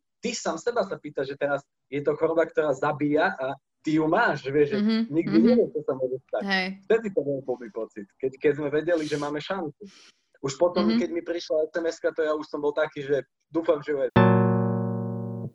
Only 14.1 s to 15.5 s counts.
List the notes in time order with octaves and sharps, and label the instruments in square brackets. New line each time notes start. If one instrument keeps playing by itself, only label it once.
[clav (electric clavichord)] A#2 F#3 A5